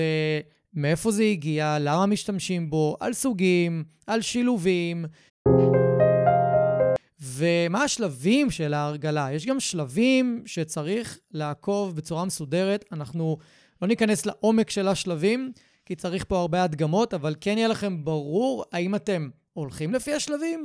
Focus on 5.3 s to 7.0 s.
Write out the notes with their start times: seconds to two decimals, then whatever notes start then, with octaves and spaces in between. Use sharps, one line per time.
5.46 C3 F3 C4 G#4
5.73 C5
6.00 D#5
6.26 F5
6.53 D#5
6.80 C5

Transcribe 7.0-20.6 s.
ומה השלבים של ההרגלה? יש גם שלבים שצריך לעקוב בצורה מסודרת. אנחנו לא ניכנס לעומק של השלבים, כי צריך פה הרבה הדגמות, אבל כן יהיה לכם ברור האם אתם הולכים לפי השלבים,